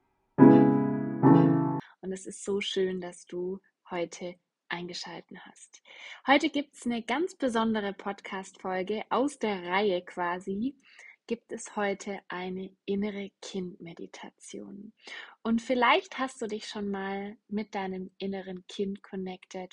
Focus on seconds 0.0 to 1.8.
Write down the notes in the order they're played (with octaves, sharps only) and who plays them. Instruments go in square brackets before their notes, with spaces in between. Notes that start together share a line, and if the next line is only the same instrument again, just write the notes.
[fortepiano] C#3 G#3 B3 E4
C#3 E3 A3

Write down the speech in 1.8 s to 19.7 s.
und es ist so schön, dass du heute eingeschalten hast. Heute gibt es eine ganz besondere Podcast-Folge aus der Reihe quasi. Gibt es heute eine innere Kind-Meditation. Und vielleicht hast du dich schon mal mit deinem inneren Kind connected.